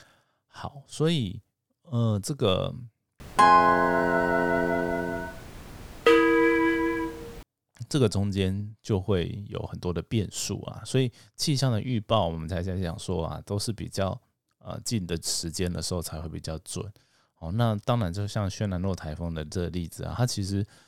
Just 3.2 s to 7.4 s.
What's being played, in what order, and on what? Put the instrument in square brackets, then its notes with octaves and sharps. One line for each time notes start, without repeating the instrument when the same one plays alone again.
[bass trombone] F2 [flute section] E5 A#5 F#6 [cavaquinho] G#5 [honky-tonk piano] C6
[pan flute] E4 [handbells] A#4